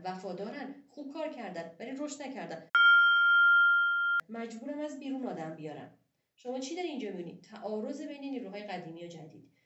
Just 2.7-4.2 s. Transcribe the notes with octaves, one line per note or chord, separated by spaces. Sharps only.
F6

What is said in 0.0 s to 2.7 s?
وفادارن خوب کار کردن ولی رشد نکردن.